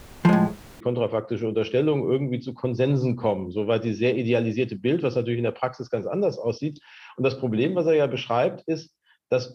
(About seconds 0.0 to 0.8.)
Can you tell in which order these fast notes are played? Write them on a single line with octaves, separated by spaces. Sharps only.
F3 G#3 A2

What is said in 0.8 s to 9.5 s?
kontrafaktische Unterstellung, irgendwie zu Konsensen kommen. Soweit die sehr idealisierte Bild, was natürlich in der Praxis ganz anders aussieht. Und das Problem, was er ja beschreibt, ist, dass